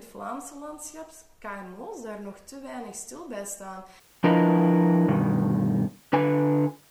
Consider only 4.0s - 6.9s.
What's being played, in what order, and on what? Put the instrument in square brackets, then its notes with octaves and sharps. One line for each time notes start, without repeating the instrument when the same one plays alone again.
[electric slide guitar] F3 D4 E4 A#4 B4 D#5
G2 B2 D#3
D3 B4 G#5